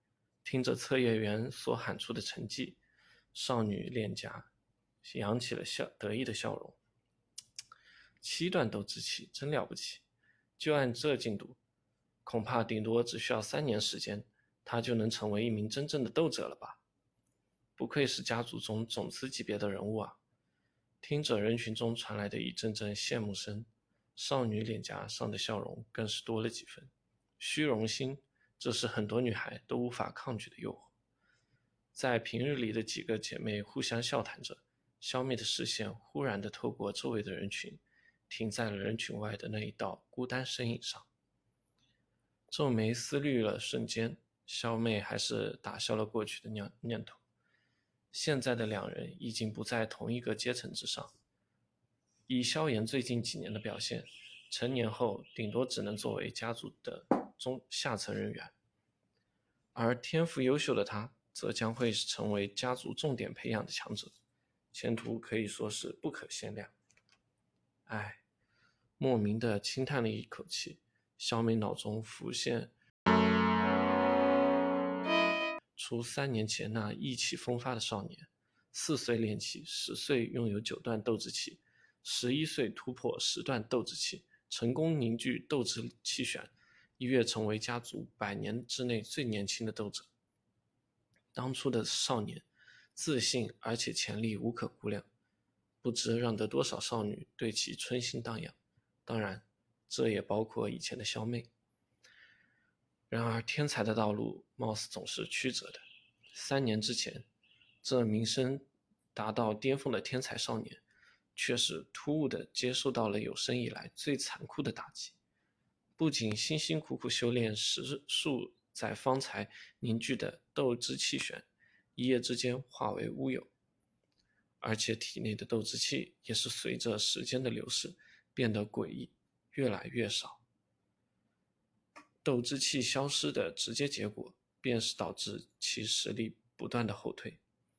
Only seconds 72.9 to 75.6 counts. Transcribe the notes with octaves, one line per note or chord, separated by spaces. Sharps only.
F#2 A3
B3 C#4
E4 D#5